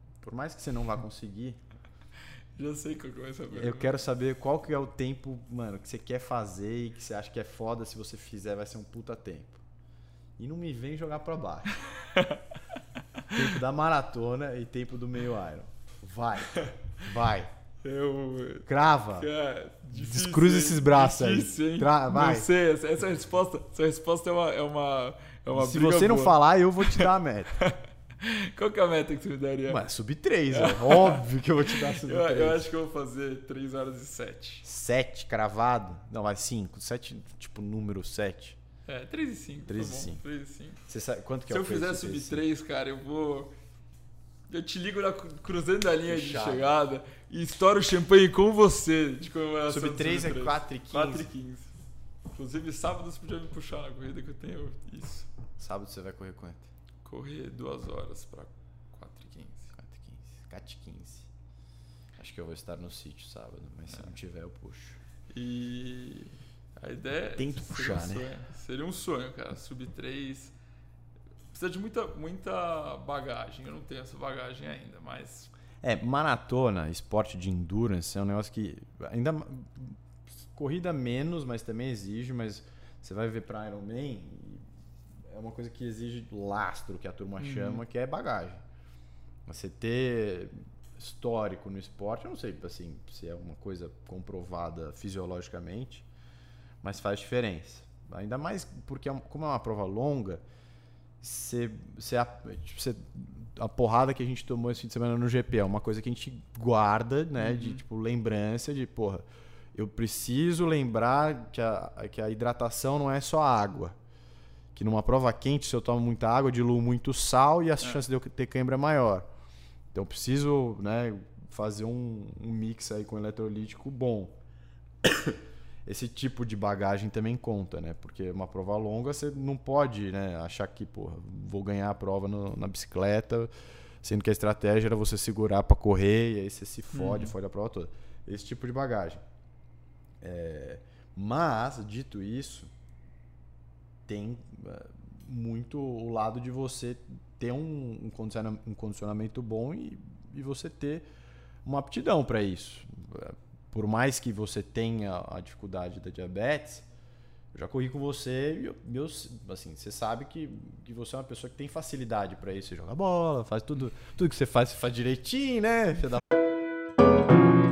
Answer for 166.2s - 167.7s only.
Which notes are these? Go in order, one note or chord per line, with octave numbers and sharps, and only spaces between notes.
E4 B4
F1 G#3 B3 C#5 D6
B2 E3 F3 C#4 F4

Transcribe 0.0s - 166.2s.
Por mais que você não vá conseguir, Já sei que eu começo a eu quero saber qual que é o tempo, mano, que você quer fazer e que você acha que é foda, se você fizer vai ser um puta tempo. E não me vem jogar pra baixo. tempo da maratona e tempo do meio Iron. Vai. Vai. Eu. Crava. Cara, difícil, Descruza esses braços aí. Difícil, hein? Tra- vai. Não sei, essa, resposta, essa resposta é uma. É uma, é uma Se você não boa. falar, eu vou te dar a meta. Qual que é a meta que você me daria? Mas sub 3, ó. óbvio que eu vou te dar sub eu, 3. eu acho que eu vou fazer 3 horas e 7. 7 cravado? Não, vai 5. 7, tipo número 7. É, 3 e 5. 3 e tá bom, 5. 3 e 5. Você sabe quanto que Se é eu o peso fizer de sub 3 e 3, cara, eu vou. Eu te ligo na, cru- cruzando a linha de Fechado. chegada e estouro o champanhe com você de comemoração Sub do 3 é sub 4 e 15. 4 e 15. Inclusive, sábado você podia me puxar na corrida que eu tenho isso. Sábado você vai correr quanto? Correr 2 horas pra 4 e 15. 4 e 15. 4 e 15. Acho que eu vou estar no sítio sábado, mas É. se não tiver eu puxo. E a ideia Tento seria puxar, um né? sonho. Seria um sonho, cara. Sub 3. Precisa de muita, muita bagagem. Eu não tenho essa bagagem ainda, mas. É, maratona, esporte de endurance, é um negócio que ainda corrida menos, mas também exige, mas você vai ver para Ironman, é uma coisa que exige lastro, que a turma chama, que é bagagem. Você ter histórico no esporte, eu não sei assim, se é uma coisa comprovada fisiologicamente, mas faz diferença. Ainda mais porque é como é uma prova longa, a- tipo, a porrada que a gente tomou esse fim de semana no GP é uma coisa que a gente guarda, né? De tipo lembrança de, porra, eu preciso lembrar que a, que a hidratação não é só água. Que numa prova quente, se eu tomo muita água, eu diluo muito sal e a chance de eu ter cãibra é maior. Então eu preciso, né, fazer um, um mix aí com eletrolítico bom. Esse tipo de bagagem também conta, né? Porque uma prova longa você não pode né, achar que, porra, vou ganhar a prova no- na bicicleta, sendo que a estratégia era você segurar para correr e aí você se fode, fode a prova toda. Esse tipo de bagagem. É, mas, dito isso, tem é, muito o lado de você ter um, um condiciona- condicionamento bom e, e você ter uma aptidão para isso. É, Por mais que você tenha a dificuldade da diabetes, eu já corri com você e eu, eu, assim, você sabe que, que você é uma pessoa que tem facilidade para isso. Você joga bola, faz tudo, tudo que você faz, você faz direitinho, né, filho da